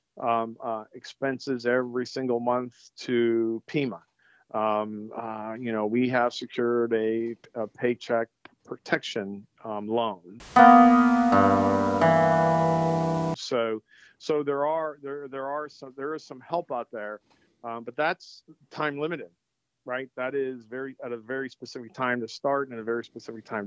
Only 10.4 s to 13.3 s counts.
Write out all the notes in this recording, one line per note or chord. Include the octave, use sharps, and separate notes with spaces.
A#3 B3
G2
E3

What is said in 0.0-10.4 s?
um, uh, expenses every single month to PEMA. Um, uh, you know, we have secured a, a paycheck protection um, loan.